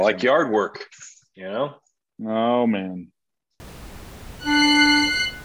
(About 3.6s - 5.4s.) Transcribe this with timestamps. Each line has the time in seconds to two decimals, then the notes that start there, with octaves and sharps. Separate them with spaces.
4.45 D4 F#6 C7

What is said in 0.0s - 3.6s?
Like yard work, you know. Oh man,